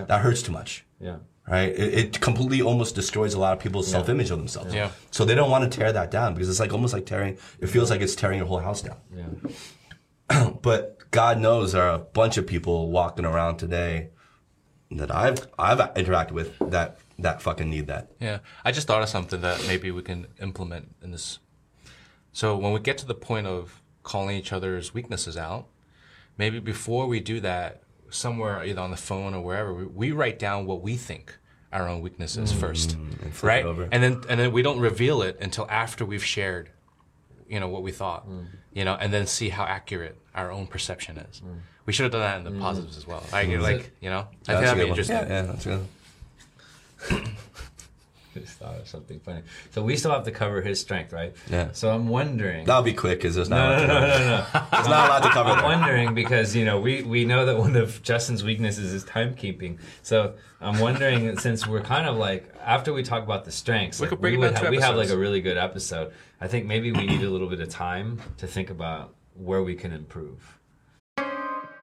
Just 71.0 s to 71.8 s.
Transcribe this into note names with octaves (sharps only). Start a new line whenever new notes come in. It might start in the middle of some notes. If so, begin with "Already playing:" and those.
C#4 D4 C5 D#5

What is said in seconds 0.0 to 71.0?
That hurts too much Yeah. right? It, it completely almost destroys a lot of people's self-image of themselves. Yeah. So they don't want to tear that down because it's like almost like tearing. It feels like it's tearing your whole house down. Yeah. But God knows there are a bunch of people walking around today that I've I've interacted with that that fucking need that. Yeah, I just thought of something that maybe we can implement in this. So when we get to the point of calling each other's weaknesses out, maybe before we do that, somewhere either on the phone or wherever, we, we write down what we think our own weaknesses mm, first, flip right? over. And then and then we don't reveal it until after we've shared, you know, what we thought, mm. you know, and then see how accurate our own perception is. Mm. We should have done that in the positives as well. Like, like you know, I think That's a that'd be one. interesting. Yeah, yeah, that's good. Just thought of something funny. So we still have to cover his strength, right? Yeah. So I'm wondering. That'll be quick because there's not no, a no, lot no, to no, no. There's not a lot to cover I'm there. wondering because you know we we know that one of Justin's weaknesses is timekeeping. So I'm wondering since we're kind of like after we talk about the strengths, We like, could break it would down we have like a really good episode. I think maybe we need a little bit of time to think about where we can improve.